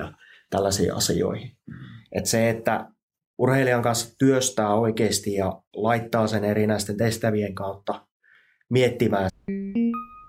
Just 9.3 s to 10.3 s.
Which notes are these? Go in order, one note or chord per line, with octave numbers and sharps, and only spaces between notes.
G3
A#3
D#6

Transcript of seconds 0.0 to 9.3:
ja tällaisiin asioihin. Et se, että urheilijan kanssa työstää oikeasti ja laittaa sen erinäisten tehtävien kautta miettimään